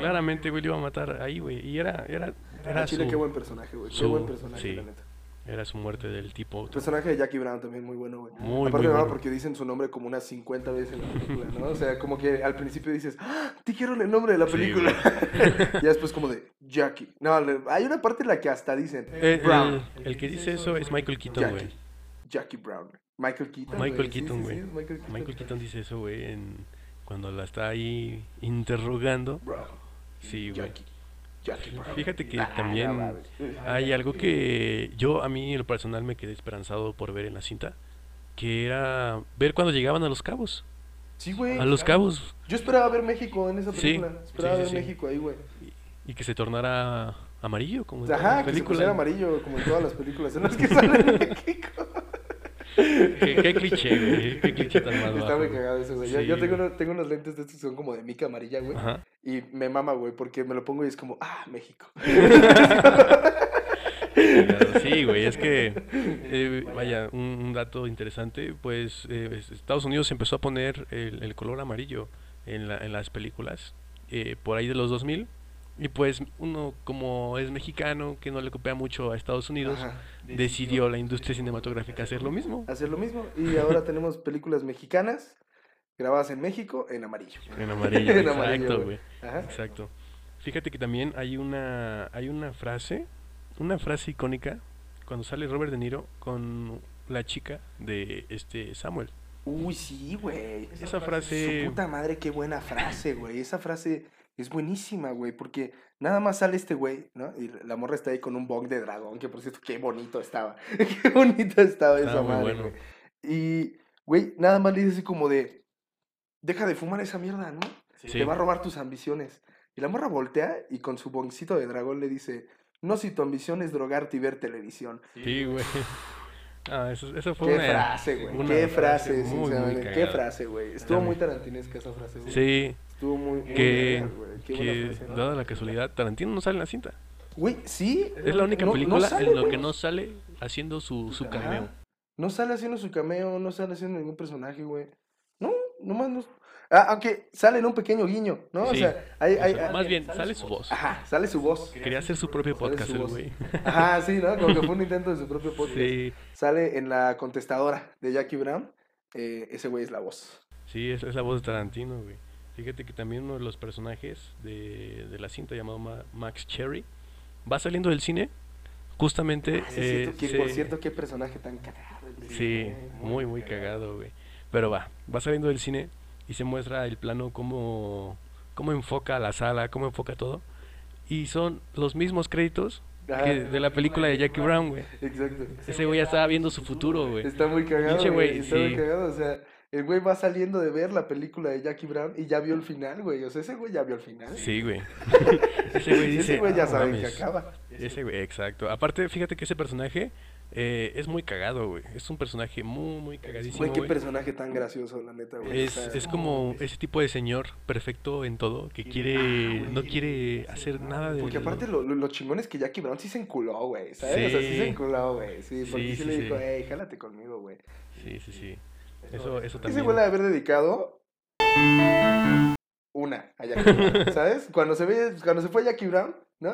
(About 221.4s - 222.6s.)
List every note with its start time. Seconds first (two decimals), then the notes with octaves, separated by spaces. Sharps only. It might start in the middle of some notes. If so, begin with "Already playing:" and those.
Already playing: A4
221.56 D3
221.79 E4
222.02 A3
222.25 D3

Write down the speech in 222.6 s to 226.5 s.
una a Jackie Brown, ¿sabes? Cuando se ve, cuando se fue Jackie Brown, ¿no?